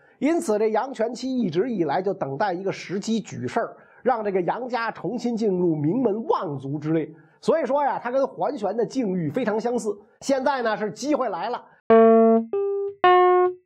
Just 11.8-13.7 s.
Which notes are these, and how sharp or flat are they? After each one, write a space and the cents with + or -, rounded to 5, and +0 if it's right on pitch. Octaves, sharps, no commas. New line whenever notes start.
A3 +45
G4 +30
F#4 -40